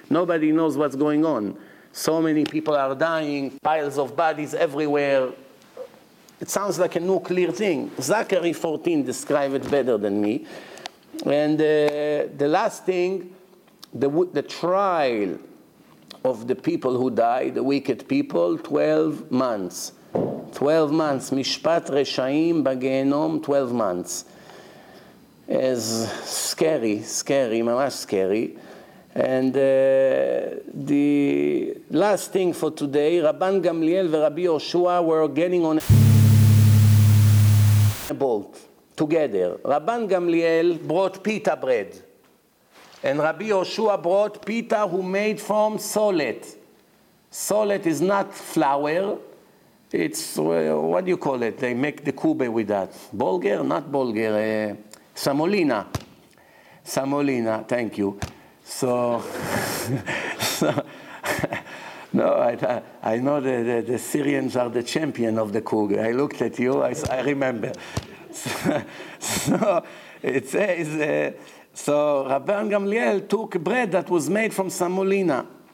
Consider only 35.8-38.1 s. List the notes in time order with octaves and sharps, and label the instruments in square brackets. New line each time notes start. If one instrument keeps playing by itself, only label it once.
[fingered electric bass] G#2 C#3 G#3 A3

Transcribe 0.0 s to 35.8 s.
Nobody knows what's going on. So many people are dying, piles of bodies everywhere it sounds like a no-clear thing. Zechariah 14 described it better than me. And uh, the last thing, the, the trial of the people who died, the wicked people, 12 months. 12 months, Mishpat Reshaim Bagenom, 12 months. is scary, scary, ממש scary. And uh, the last thing for today, Rabban Gamliel and Rabbi Yoshua were getting on